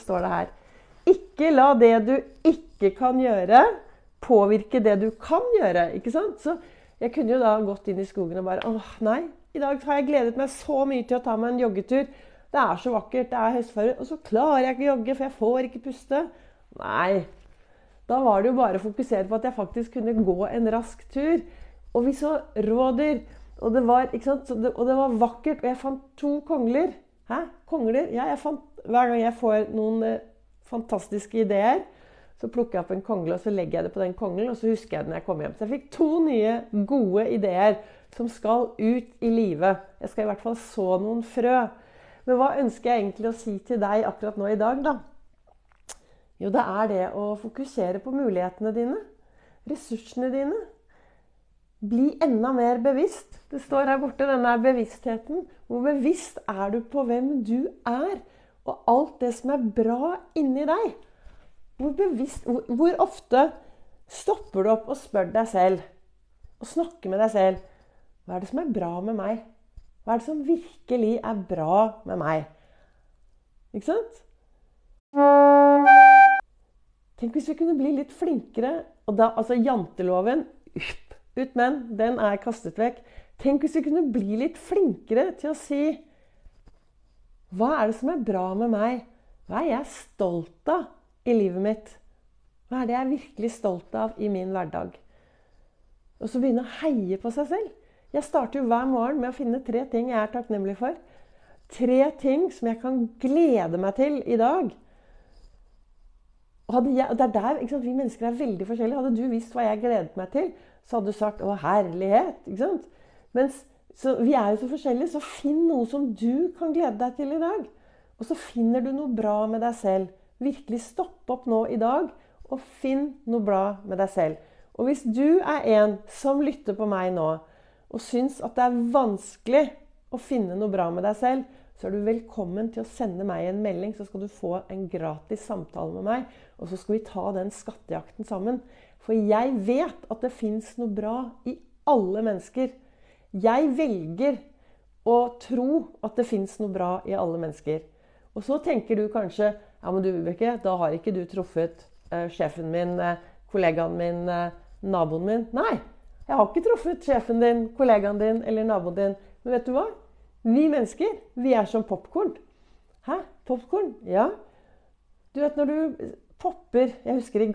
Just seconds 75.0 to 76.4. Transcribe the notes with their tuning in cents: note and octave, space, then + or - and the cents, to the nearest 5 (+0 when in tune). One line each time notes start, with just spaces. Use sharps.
C#4 +45
G5 +0